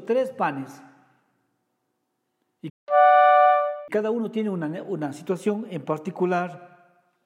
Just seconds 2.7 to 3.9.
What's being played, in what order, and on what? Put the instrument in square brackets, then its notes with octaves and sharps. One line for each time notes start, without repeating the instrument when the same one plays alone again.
[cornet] D5 [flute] F#5